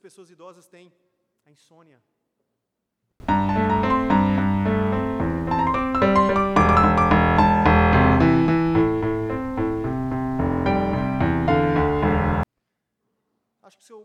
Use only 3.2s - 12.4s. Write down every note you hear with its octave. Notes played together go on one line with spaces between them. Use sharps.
G2 A#5
A5
A3
A#5
C4
C6
G2 A#5
G2
A3
C4
E2
C4 A5
A#5
C6
C4 D6
E6
G3
C6
G3
D6
E1 D6
D6
E6
E1
D6
E1
E1 A5
E1
C3
E3
E3
A2
A2
C4
A2
C3
C3
F1
G3 G5
C3
E2
D3 F5
D2
E1